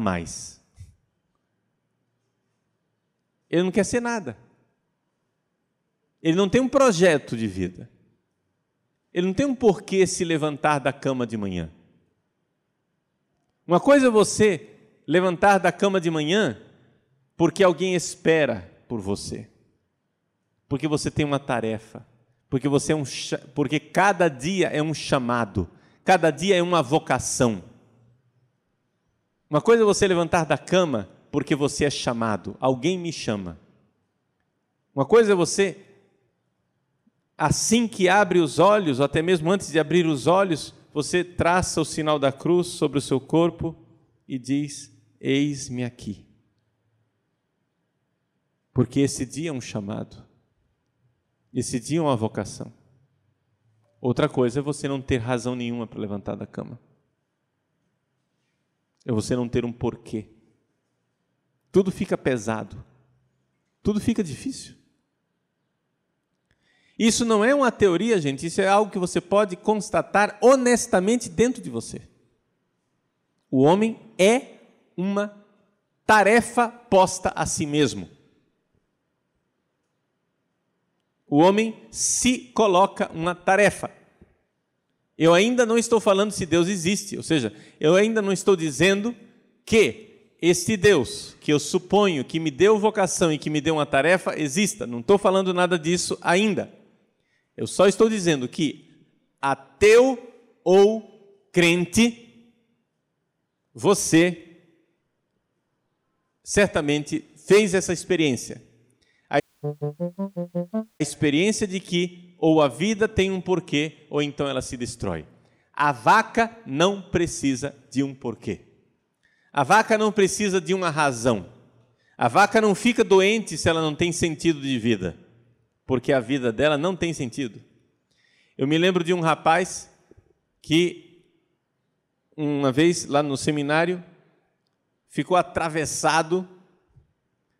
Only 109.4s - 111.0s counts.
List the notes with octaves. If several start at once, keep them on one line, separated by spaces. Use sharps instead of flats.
D3
D3
F3
G3
F3
F3
A3